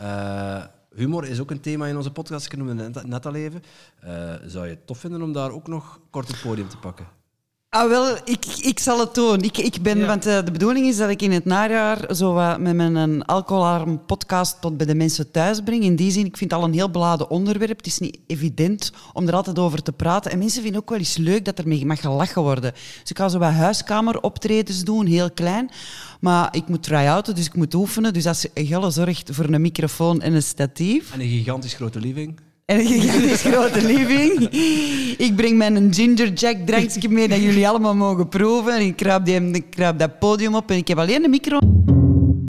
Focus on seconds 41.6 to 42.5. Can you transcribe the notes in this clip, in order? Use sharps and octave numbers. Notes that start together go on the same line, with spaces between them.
F2 G#2
D1 F2 C3 C#4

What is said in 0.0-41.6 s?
Eh, humor is ook een thema in onze podcast, ik noemde het net, al even. Eh, zou je het tof vinden om daar ook nog kort het podium te pakken? Ah, wel, ik, ik zal het doen. Ik, ik ben, Ja. Want eh, de bedoeling is dat ik in het najaar zo met mijn een alcoholarm podcast tot bij de mensen thuis breng. In die zin, ik vind het al een heel beladen onderwerp. Het is niet evident om er altijd over te praten. En mensen vinden ook wel eens leuk dat er mee mag gelachen worden. Dus ik ga zo wat huiskameroptredens doen, heel klein. Maar ik moet try-outen, dus ik moet oefenen. Dus als Gelle zorgt voor een microfoon en een statief... En een gigantisch grote living. En een gigantisch grote living. Ik breng mijn ginger jack drankje mee dat jullie allemaal mogen proeven. En ik kruip, die, ik kruip dat podium op en ik heb alleen een micro